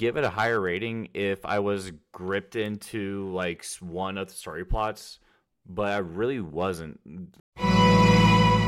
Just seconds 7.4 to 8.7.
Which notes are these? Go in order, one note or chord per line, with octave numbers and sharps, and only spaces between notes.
A1 G#2 E3 F#3 B4 B5